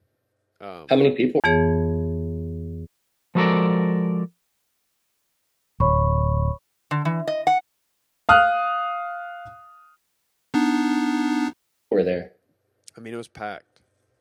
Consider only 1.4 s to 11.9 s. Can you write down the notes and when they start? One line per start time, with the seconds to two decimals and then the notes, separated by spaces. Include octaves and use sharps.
1.44 F2 E3 B3 G#4 C#5
3.35 F3 G#3 F#4 A4 A#4 D5
5.80 D1 C#5 B5 C#6
6.91 D3
7.05 E3
7.28 D#5
7.47 F#5
8.29 F5 D#6 F6 F#6
10.54 B3 D4 D#4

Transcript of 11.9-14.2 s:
were there I mean, it was packed.